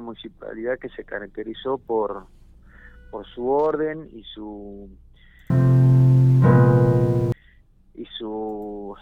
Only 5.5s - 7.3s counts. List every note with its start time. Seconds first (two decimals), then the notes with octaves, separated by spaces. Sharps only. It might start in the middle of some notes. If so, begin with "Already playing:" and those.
Already playing: C3 F3 A3 C4
6.42 A#2 F3 G#3 B3